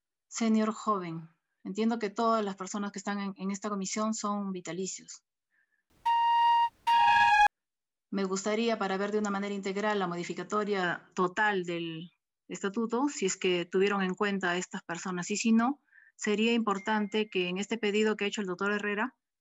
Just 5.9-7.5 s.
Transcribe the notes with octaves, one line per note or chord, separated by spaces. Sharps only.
A#5
G#5 A#5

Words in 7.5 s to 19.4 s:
Me gustaría, para ver de una manera integral la modificatoria total del estatuto, si es que tuvieron en cuenta a estas personas. Y si no, sería importante que en este pedido que ha hecho el doctor Herrera